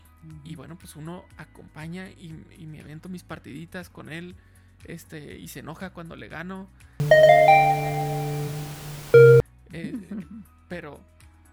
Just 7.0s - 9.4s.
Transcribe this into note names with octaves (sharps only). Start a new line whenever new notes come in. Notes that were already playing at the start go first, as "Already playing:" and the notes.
Already playing: D3
D#5
D#5
F5
G5
C3 A#4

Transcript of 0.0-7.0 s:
Y bueno, pues uno acompaña y, me avento mis partiditas con él. Este, y se enoja cuando le gano.